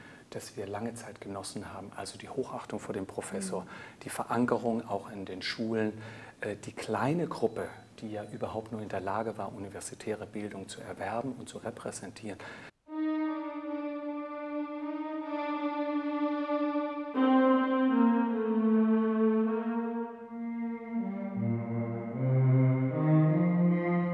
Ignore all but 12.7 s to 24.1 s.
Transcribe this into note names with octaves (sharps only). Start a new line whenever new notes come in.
D#4
D4
D4
D4
D#4
D4
D4
C4
C4
A#3
A3
A#3
A#3
G3
A#2
C3
D#3
F3
F3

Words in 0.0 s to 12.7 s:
das wir lange Zeit genossen haben, also die Hochachtung vor dem Professor, mhm. die Verankerung auch in den Schulen, äh, die kleine Gruppe, die ja überhaupt nur in der Lage war, universitäre Bildung zu erwerben und zu repräsentieren,